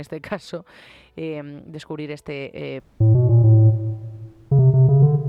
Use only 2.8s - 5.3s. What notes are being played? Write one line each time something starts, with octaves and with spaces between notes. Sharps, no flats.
A2
B2
A#2
A2
C#3
C3
C3
C#3
D3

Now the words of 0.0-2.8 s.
este caso, eh, descubrir este